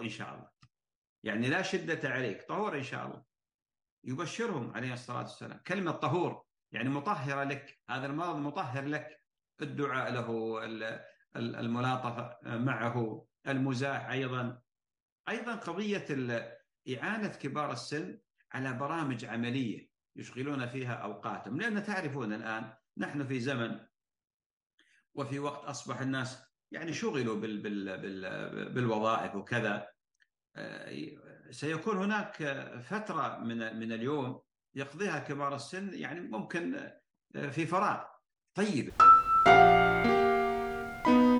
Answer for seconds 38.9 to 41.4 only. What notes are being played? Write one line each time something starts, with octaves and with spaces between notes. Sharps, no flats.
E6
A#1 G4 F5 F#5
A#3 G4
B3 D#4 B5